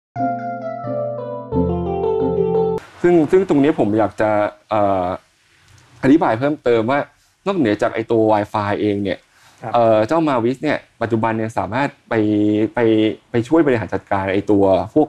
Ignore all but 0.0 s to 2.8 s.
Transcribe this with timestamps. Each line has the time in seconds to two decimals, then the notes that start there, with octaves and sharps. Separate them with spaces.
0.16 B2 A3 C4 F5
0.39 F5
0.62 E5
0.84 B2 A3 C4 D5
1.18 B4
1.52 E2 C3 F3 C4 A4
1.69 F4
1.86 G4
2.03 A4
2.20 E2 C3 F3 C4 A4
2.37 G4
2.55 A4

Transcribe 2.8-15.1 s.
ซึ่งซึ่งตรงนี้ผมอยากจะเอ่ออธิบายเพิ่มเติมว่า นอกเหนือจากไอตัว Wi-Fi เองเนี่ย ครับเอ่อเจ้ามาวิสเนี่ยปัจจุบันเนี่ยสามารถไปไปไปช่วยบริหารจัดการไอตัวพวก